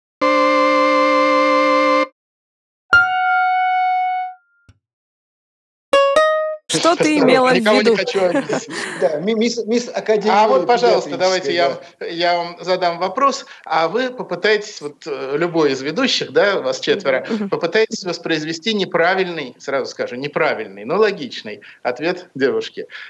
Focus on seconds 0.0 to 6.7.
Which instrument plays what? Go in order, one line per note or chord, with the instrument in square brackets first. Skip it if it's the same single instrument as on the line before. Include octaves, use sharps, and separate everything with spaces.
[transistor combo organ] D4 C5
[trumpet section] F#5 [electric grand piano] F6
[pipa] C#5
D#5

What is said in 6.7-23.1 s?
Что ты имела в виду? Никого не хочу Да, мисс, Академия. А вот, пожалуйста, давайте я, я вам задам вопрос, а вы попытаетесь, вот любой из ведущих, да, вас четверо, попытайтесь воспроизвести неправильный, сразу скажу, неправильный, но логичный ответ девушки.